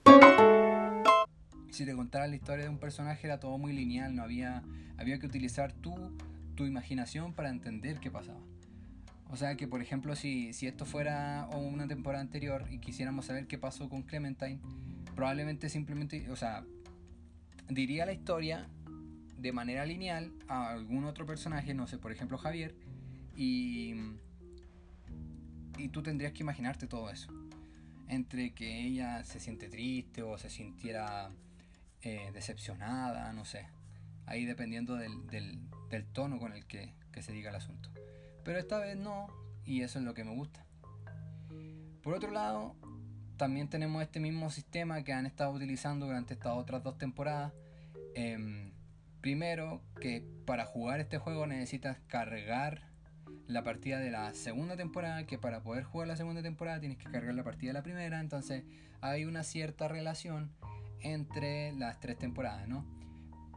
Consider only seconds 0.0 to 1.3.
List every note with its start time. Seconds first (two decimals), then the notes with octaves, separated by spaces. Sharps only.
0.06 C4 C#4 C#5 C#6 D6
0.21 F#4 E5 C6 F#6 C#7
0.38 G#3 A4
1.05 E5 C6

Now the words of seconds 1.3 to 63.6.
si te contara la historia de un personaje era todo muy lineal, no había, había que utilizar tu, tu imaginación para entender qué pasaba. O sea que, por ejemplo, si, si esto fuera una temporada anterior y quisiéramos saber qué pasó con Clementine, probablemente simplemente, o sea, diría la historia de manera lineal a algún otro personaje, no sé, por ejemplo Javier, y, y tú tendrías que imaginarte todo eso. Entre que ella se siente triste o se sintiera eh, decepcionada, no sé. Ahí dependiendo del, del, del tono con el que, que se diga el asunto. Pero esta vez no, y eso es lo que me gusta. Por otro lado, también tenemos este mismo sistema que han estado utilizando durante estas otras dos temporadas. Eh, Primero, que para jugar este juego necesitas cargar la partida de la segunda temporada, que para poder jugar la segunda temporada tienes que cargar la partida de la primera, entonces hay una cierta relación entre las tres temporadas, ¿no?